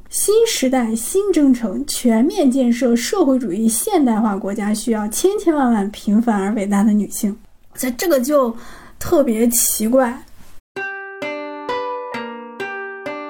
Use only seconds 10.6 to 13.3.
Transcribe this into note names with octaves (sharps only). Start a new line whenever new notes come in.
G4
D4
B4
A#3
G4
D4